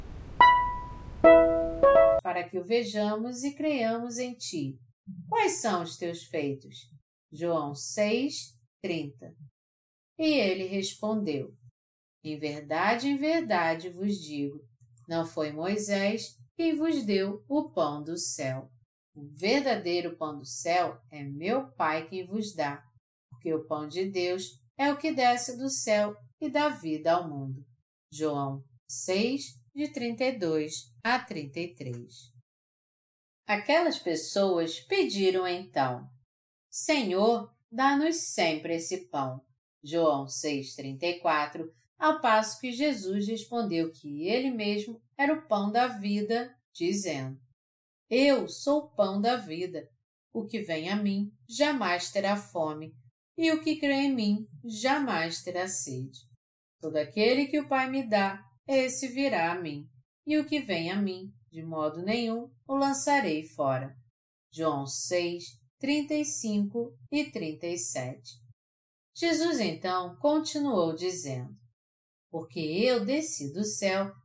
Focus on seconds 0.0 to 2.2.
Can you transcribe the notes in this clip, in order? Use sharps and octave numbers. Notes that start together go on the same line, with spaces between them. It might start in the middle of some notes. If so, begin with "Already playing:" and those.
B5
E4 B4 E5
C#5
E5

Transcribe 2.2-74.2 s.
para que o vejamos e creiamos em ti? Quais são os teus feitos? João 6, 30. E ele respondeu: Em verdade, em verdade vos digo, não foi Moisés quem vos deu o pão do céu. O verdadeiro pão do céu é meu Pai quem vos dá, porque o pão de Deus é o que desce do céu e dá vida ao mundo. João 6, de 32 a 33. Aquelas pessoas pediram então: Senhor, dá-nos sempre esse pão. João 6,34, ao passo que Jesus respondeu que ele mesmo era o pão da vida, dizendo: Eu sou o pão da vida. O que vem a mim jamais terá fome, e o que crê em mim jamais terá sede. Todo aquele que o Pai me dá, esse virá a mim, e o que vem a mim, de modo nenhum, o lançarei fora. João 6, 35 e 37. Jesus então continuou dizendo: Porque eu desci do céu